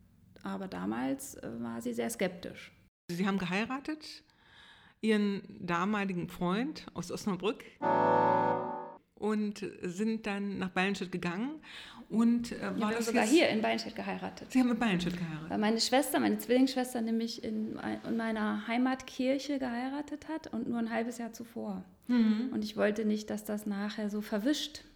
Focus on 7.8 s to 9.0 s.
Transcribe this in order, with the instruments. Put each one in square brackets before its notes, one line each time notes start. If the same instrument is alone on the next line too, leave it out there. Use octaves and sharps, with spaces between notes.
[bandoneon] A2 E3 F#3 B3 D4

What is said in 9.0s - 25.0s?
und sind dann nach Ballenstedt gegangen. Und äh, war ich habe sogar hier in Ballenstedt geheiratet. Sie haben in Ballenstedt geheiratet. Weil meine Schwester, meine Zwillingsschwester, nämlich in, in meiner Heimatkirche geheiratet hat und nur ein halbes Jahr zuvor. Mhm. Und ich wollte nicht, dass das nachher so verwischt.